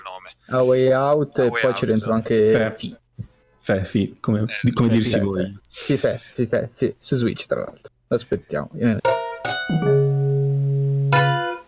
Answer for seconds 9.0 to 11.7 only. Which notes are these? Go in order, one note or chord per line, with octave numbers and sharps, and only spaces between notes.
A#4 C5 E5
F#5 D#6
D#3
C#3 G#4 D#5
F4 B4